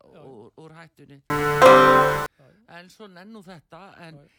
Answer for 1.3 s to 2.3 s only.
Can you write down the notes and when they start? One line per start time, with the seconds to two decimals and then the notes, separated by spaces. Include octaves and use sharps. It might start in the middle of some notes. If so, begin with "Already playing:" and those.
Already playing: D3
1.62 G3 C4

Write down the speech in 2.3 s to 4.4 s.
Já, en svona ennú þetta en